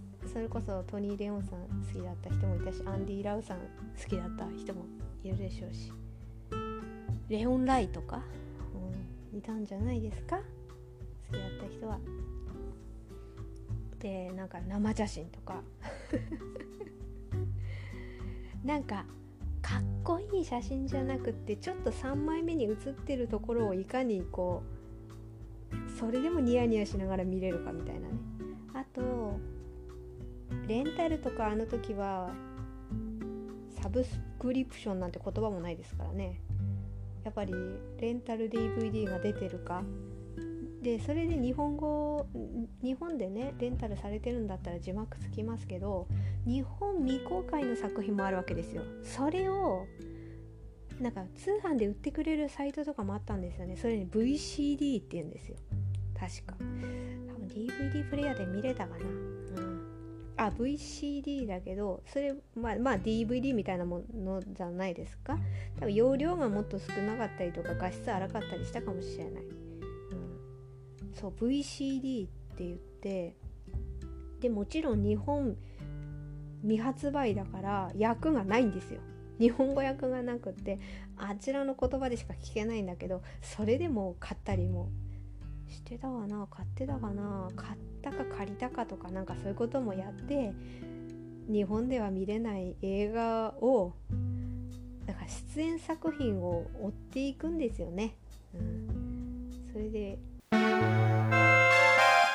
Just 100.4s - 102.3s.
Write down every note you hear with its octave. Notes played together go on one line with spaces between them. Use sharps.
A3 F#4 F#5
A2
C5 F5 E6
C#5 A5
D#5 F5 G5 G#5 C6 D#7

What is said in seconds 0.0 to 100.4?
それこそトニー・レオンさん好きだった人もいたしアンディ・ラウさん好きだった人もいるでしょうし。レオン・ライとか、うん、いたんじゃないですか？好きだった人は。でなんか生写真とか。なんか かっこいい写真じゃなくってちょっと3枚目に写ってるところをいかにこ うそれでもニヤニヤしながら見れるかみたいなね。あとレンタルとかあの時はサブスクリプションなんて言葉もないですからね。やっぱり レンタル DVD が出てるか。でそれで日本語日本でねレンタルされてるんだったら字幕つきますけど日本未公開の作品もあるわけですよ。それをなんか通販で売ってくれるサイトとかもあったんですよね。それに VCD って言うんですよ。確か。多分 DVD プレイヤーで見れたかな。あ VCD だけどそれまあまあ DVD みたいなものじゃないですか？多分容量がもっと少なかったりとか画質荒かったりしたかもしれない、うん、そう VCD って言って でもちろん日本未発売だから訳がないんですよ。日本語訳がなくってあちらの言葉でしか聞けないんだけどそれでも買ったりもしてたかな買ってたかな買ってたか借りたかとかなんかそういうこともやって日本では見れない映画をだから出演作品を追っていくんですよね、うん、それで